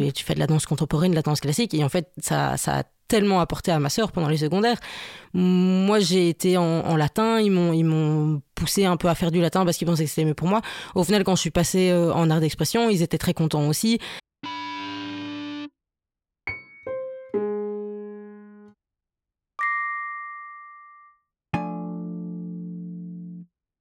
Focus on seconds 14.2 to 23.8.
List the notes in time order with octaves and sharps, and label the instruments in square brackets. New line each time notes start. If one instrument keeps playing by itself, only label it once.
[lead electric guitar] D4 B5
[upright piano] C#7
C5
G#3
[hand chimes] D6 A#6 C7
[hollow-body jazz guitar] F3 A3 D4 G#5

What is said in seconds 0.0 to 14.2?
et tu fais de la danse contemporaine de la danse classique. Et en fait ça ça a tellement apporté à ma sœur pendant les secondaires. Moi j'ai été en, en latin ils m'ont ils m'ont poussé un peu à faire du latin parce qu'ils pensaient que c'était mieux pour moi. Au final, quand je suis passée euh, en art d'expression, ils étaient très contents aussi.